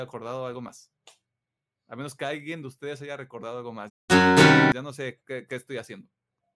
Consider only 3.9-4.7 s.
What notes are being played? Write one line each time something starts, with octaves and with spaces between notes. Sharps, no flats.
F#2 F#3 F#4
C3 D#3 G3 C#4 F#4 B4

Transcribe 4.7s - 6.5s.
Ya no sé qué, estoy haciendo.